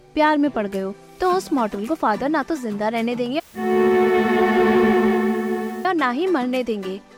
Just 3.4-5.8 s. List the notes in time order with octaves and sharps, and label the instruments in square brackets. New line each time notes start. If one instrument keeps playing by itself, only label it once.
[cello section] A3 A#3 F#4 A4